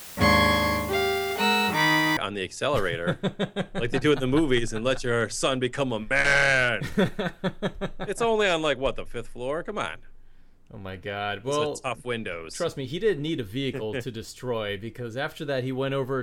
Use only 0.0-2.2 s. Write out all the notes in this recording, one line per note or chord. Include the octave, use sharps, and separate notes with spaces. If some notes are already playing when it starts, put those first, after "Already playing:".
D#2 G#2 D4 C6 C#6 G#6
G4 F5
G#3 A#4 F#5 E6
D#3 D#4 B5 D6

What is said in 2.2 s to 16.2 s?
on the accelerator like they do in the movies and let your son become a man? it's only on like what the fifth floor. Come on, oh my god. Well tough windows. trust me he didn't need a vehicle to destroy because after that he went over